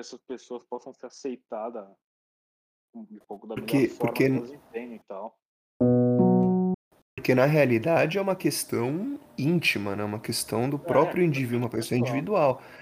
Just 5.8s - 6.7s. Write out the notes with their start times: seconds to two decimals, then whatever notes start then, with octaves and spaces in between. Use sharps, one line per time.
5.81 B2
6.19 F#3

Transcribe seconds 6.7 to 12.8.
Porque na realidade é uma questão íntima, né? Uma questão do é, próprio é, indivíduo, uma pessoa individual.